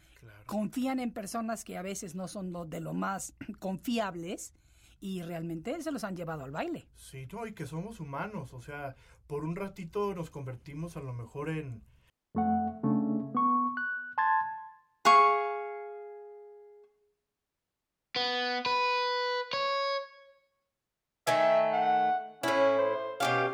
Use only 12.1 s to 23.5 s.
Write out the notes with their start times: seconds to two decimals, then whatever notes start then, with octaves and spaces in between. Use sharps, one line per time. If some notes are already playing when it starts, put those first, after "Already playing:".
12.35 F2 A3 F#5
12.83 C#3 A3 C#4 D4
13.35 B3 C#6
13.77 F#6
14.18 A5 C6 G#6 A6
15.05 G#4 F5 C#6
18.16 B3
18.66 B4
19.53 C#5
21.27 D#3 A3 E5 G#5
21.73 F#5
22.43 A2 C#4 E4
22.79 C5
23.20 B2 C#4 G4 F5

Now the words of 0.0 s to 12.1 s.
Claro. Confían en personas que a veces no son lo- de lo más confiables y realmente se los han llevado al baile. Sí, no, y que somos humanos, o sea, por un ratito nos convertimos a lo mejor en...